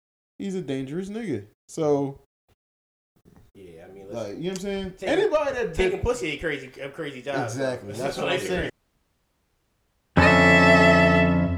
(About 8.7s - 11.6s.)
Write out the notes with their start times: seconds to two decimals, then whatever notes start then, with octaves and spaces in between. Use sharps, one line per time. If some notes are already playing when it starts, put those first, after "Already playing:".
10.17 F2 D3 C#4 A4 E5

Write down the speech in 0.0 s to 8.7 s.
he's a dangerous nigga. So yeah, I mean, like, you know what I'm saying? Taking- Anybody that taking pussy a crazy, a crazy job. Exactly. That's, That's what what I'm I'm saying.